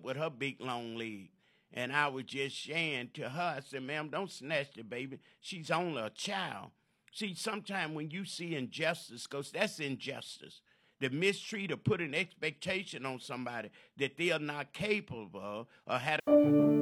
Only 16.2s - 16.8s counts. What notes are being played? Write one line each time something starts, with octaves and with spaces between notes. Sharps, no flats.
D4 D5
D3
A3